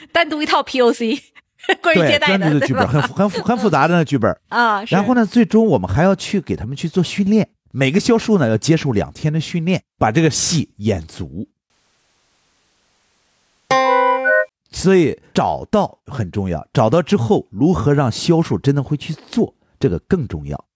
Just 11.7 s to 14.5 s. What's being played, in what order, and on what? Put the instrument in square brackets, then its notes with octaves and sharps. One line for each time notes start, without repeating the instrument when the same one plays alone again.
[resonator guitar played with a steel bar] C4
[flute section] B4 B5
C5 D#5 F#6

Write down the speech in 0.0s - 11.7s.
单独一套 POC 关于接对，待的，专注的剧本，很很复很复杂的那个剧本。啊。然后呢，最终我们还要去给他们去做训练，每个销售呢要接受两天的训练，把这个戏演足。